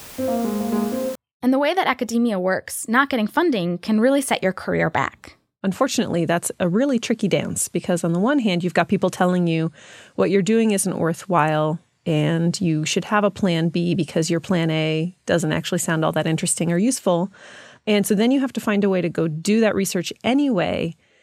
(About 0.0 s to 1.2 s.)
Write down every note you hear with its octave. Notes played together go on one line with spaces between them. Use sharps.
C4
A#3
G#3
A#3
G#3
A#3
C4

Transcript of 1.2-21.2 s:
And the way that academia works, not getting funding can really set your career back. Unfortunately, that's a really tricky dance because, on the one hand, you've got people telling you what you're doing isn't worthwhile and you should have a plan B because your plan A doesn't actually sound all that interesting or useful. And so then you have to find a way to go do that research anyway,